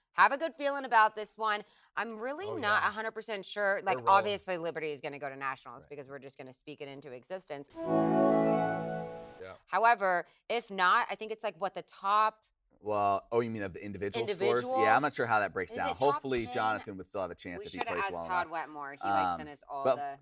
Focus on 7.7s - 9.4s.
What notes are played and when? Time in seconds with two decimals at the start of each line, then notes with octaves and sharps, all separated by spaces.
7.76 E4
7.85 A2 E3 A3 C#4 F#4
8.07 F#4
8.18 C#5
8.29 E5
8.46 A5
8.50 F#5